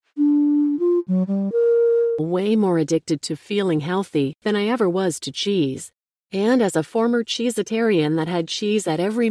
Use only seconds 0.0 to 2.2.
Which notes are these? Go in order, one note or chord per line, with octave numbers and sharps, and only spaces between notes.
D4
F4
F#3
G3
A#4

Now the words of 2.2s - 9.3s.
way more addicted to feeling healthy than I ever was to cheese. And as a former cheesetarian that had cheese at every